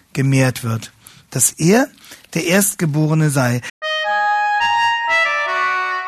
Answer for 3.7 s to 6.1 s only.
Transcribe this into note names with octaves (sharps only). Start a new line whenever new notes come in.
D#5
G#5
A#5
E5
D5
F#4